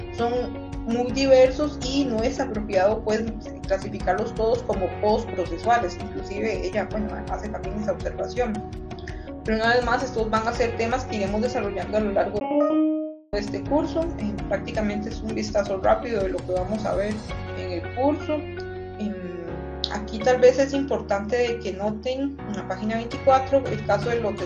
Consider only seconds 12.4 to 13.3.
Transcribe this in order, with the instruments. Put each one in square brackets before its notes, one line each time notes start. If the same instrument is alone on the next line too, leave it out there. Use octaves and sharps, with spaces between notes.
[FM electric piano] C#4
D4
D#5
D#4